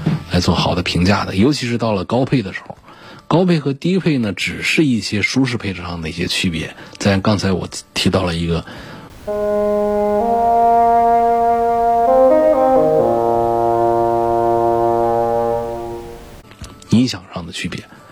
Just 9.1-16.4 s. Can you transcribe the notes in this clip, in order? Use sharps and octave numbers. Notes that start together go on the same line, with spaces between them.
G#3
A#3
C4
D#4
C4
D#3
A#2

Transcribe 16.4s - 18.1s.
音响上的区别，